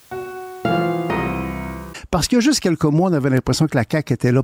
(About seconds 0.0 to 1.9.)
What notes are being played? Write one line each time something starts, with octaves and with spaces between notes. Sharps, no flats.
F#4
E3 F3 F5
C2 E4 D#5 A#5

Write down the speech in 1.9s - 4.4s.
Parce qu'il y a juste quelques mois, on avait l'impression que la CAQ était là